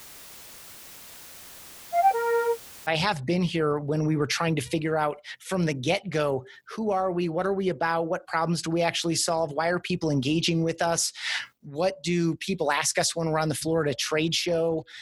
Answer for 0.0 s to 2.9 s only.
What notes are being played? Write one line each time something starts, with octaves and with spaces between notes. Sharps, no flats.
F5
G5
A#4